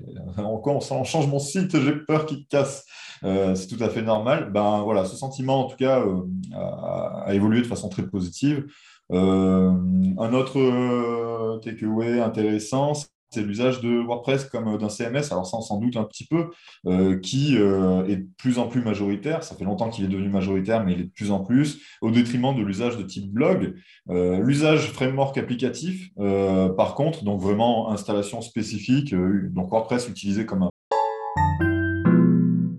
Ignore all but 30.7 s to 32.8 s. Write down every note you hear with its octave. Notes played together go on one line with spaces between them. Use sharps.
A4 C#5 G#5 A5 B5
F2 D3 A5 A#6
F#2 E3 E4 G6
B2 E3 F3 G#3 B3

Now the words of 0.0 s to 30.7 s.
encore on change mon site, j'ai peur qu'il casse. c'est tout à fait normal. Ben voilà, ce sentiment, en tout cas, a, a, évolué de façon très positive. un autre takeaway intéressant, c'est l'usage de WordPress comme d'un CMS, alors ça on s'en doute un petit peu, euh, qui euh, est de plus en plus majoritaire. Ça fait longtemps qu'il est devenu majoritaire, mais il est de plus en plus, au détriment de l'usage de type blog. Euh, l'usage framework applicatif, par contre, donc vraiment installation spécifique, donc WordPress utilisé comme un